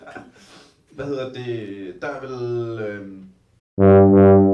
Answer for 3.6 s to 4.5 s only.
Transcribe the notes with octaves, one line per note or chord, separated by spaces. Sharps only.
G2
G2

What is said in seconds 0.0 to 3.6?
Hvad hedder det? Der er vel... Øh,